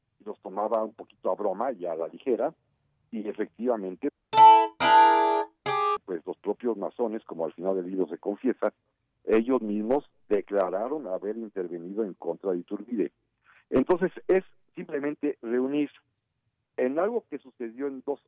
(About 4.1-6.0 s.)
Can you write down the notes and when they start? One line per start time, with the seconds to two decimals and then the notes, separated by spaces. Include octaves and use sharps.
4.33 E4 A4
4.80 D4 E4 G#4 A#4
5.66 G4 G#4